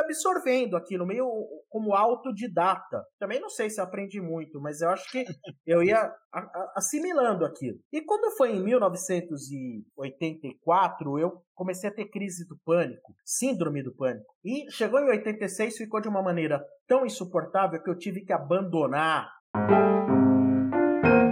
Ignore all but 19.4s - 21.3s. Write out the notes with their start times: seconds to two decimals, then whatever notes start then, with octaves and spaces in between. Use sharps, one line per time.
19.55 G#2
19.69 G3 A3 G#4 E5 G5
20.08 G#2 C3
20.72 D4 F4
21.03 E2 A#3 A#4 C5 D#7